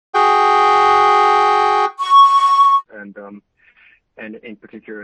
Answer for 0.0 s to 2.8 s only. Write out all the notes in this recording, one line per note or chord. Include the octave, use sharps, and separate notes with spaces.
F#4 G#4 G5
C#6